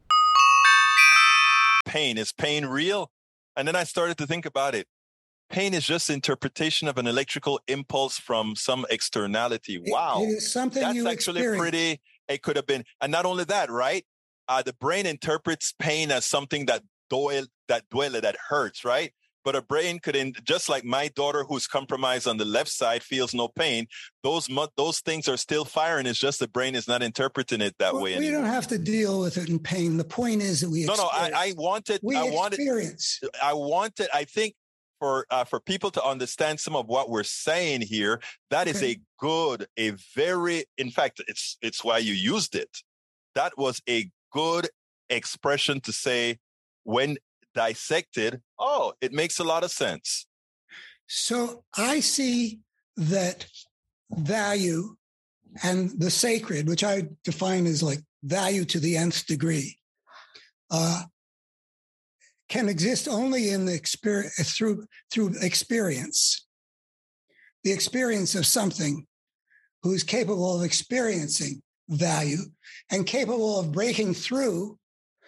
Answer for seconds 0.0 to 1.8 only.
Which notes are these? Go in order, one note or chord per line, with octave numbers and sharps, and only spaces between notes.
D#6
C#6 E7
G6 A6 C#7
B6 D7 D#7
E6 G6